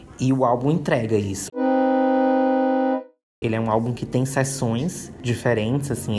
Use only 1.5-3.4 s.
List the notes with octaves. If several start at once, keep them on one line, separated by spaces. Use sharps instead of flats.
C4 D#4 B4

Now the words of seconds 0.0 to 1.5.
E o álbum entrega isso.